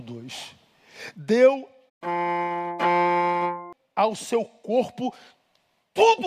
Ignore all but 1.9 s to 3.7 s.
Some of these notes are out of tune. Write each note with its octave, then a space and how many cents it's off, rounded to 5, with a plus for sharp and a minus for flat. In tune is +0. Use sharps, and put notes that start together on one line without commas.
F3 -10
F3 +5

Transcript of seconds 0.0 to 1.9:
2. Deu